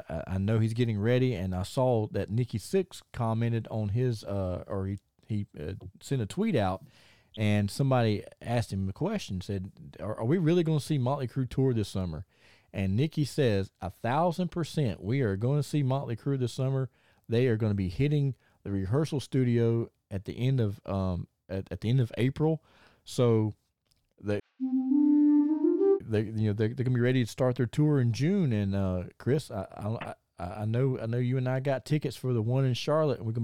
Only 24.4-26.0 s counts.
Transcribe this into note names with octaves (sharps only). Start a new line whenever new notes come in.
C4
C4
D4
D4
D#4
F4
G4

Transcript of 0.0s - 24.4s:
I- I know he's getting ready. And I saw that Nikki Sixx commented on his uh, or he he uh, sent a tweet out. And somebody asked him a question, said, "Are, are we really going to see Motley Crue tour this summer?" And Nikki says, "A thousand percent, we are going to see Motley Crue this summer. They are going to be hitting the rehearsal studio at the end of um at, at the end of April. So they